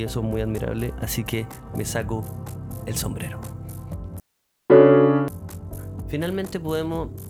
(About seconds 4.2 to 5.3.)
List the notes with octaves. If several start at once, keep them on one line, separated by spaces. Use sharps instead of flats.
C#3 C#4 D4 F#4 A4 C#5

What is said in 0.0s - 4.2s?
eso es muy admirable. Así que me saco el sombrero.